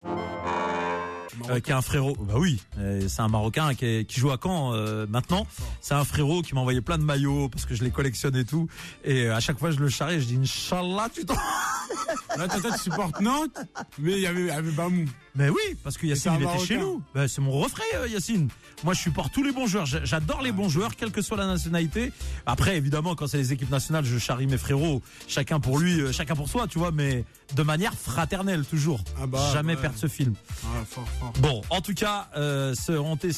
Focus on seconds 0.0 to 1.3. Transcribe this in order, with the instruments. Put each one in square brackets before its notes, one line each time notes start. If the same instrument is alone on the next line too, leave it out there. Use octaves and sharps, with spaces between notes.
[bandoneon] F2 G#2 F3
F2 A3 C6
[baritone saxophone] F2 [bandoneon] G3
[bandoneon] C5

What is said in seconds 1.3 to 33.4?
euh, qui est un frérot, bah oui, c'est un Marocain qui, est- qui joue à Caen euh, maintenant. C'est un frérot qui m'a envoyé plein de maillots parce que je les collectionne et tout. Et à chaque fois je le charrie, je dis Inch'Allah, tu t'en... Là, toi, tu supportes Nantes, mais il y avait, avait Mais oui, parce que Yacine il était chez nous. Bah, c'est mon refrain euh, Yacine. Moi je supporte tous les bons joueurs. J'a- J'adore les bons joueurs, quelle que soit la nationalité. Après évidemment quand c'est les équipes nationales, je charrie mes frérots, chacun pour lui, euh, chacun pour soi, tu vois, mais de manière fraternelle toujours. Ah bah, Jamais perdre ce film. Ah, fort, fort. Bon, en tout cas, euh, ce- on,